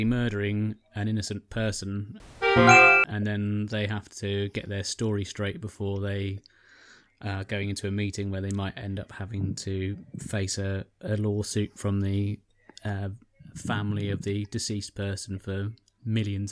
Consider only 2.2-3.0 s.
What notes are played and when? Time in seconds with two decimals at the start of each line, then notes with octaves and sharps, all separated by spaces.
2.42 G4 A#4
2.56 A#2 F3
2.67 F#5 G5 F6 D7 E7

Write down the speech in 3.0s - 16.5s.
and then they have to get their story straight before they uh, going into a meeting where they might end up having to face a, a lawsuit from the uh, family of the deceased person for millions